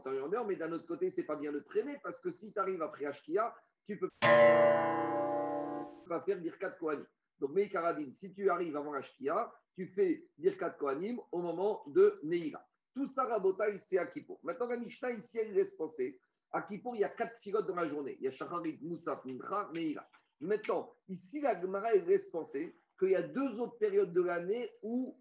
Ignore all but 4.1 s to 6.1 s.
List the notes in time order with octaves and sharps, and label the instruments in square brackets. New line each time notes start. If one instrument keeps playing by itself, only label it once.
[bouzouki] A#2 D3 E3